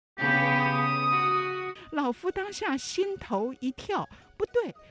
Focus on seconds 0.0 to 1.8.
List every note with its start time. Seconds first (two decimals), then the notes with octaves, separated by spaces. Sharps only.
0.18 C#3 B3 G4
0.60 D#6
1.11 F#4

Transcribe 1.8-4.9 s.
老夫当下心头一跳，不对。